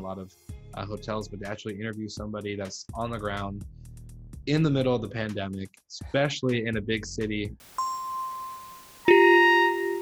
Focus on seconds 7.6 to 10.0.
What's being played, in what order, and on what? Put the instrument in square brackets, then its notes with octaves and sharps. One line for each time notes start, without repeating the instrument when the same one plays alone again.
[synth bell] C6
[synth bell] F4 G4 [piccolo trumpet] A#5